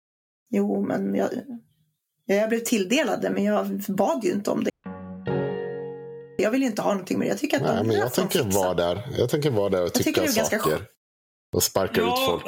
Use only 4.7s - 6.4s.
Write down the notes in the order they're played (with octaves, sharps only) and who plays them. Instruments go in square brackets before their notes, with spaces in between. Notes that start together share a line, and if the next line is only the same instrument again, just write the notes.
[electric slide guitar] F#2
[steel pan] C#3 F#3 [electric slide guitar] A#4 G#5